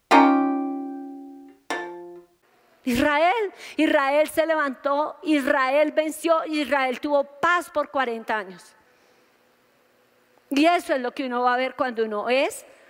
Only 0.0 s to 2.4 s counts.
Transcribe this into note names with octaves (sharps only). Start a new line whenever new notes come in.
C#4 D#4 F4 G4
F3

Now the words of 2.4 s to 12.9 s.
Israel. Israel se levantó, Israel venció, Israel tuvo paz por 40 años. Y eso es lo que uno va a ver cuando uno es